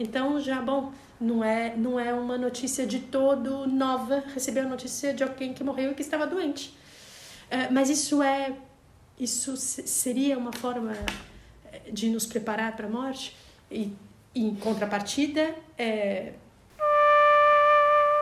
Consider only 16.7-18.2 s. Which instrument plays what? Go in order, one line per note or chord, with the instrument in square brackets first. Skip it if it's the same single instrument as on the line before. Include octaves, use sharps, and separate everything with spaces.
[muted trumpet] D5